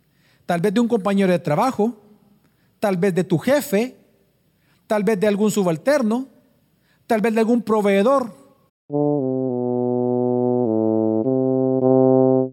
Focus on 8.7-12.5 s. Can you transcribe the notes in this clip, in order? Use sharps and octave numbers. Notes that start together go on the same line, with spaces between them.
D3
C3
B2
A2
C3
C3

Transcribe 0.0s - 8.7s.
Tal vez de un compañero de trabajo, tal vez de tu jefe, tal vez de algún subalterno, tal vez de algún proveedor,